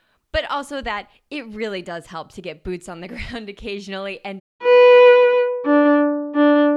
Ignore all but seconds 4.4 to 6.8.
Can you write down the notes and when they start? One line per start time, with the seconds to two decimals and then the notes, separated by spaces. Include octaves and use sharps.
4.63 B4
5.65 D4
6.35 D4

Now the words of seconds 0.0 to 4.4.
But also that it really does help to get boots on the ground occasionally and